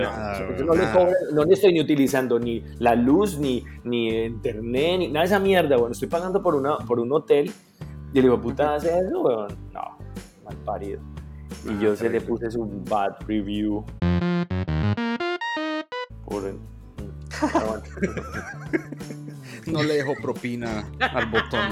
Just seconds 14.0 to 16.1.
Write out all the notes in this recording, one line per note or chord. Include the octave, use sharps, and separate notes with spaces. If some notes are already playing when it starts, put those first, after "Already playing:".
F2
F3
F#2
D#2
G#2
A#3
F4
A#5
D#4
B4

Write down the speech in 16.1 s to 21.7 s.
por... el- No, No le dejo propina al botón.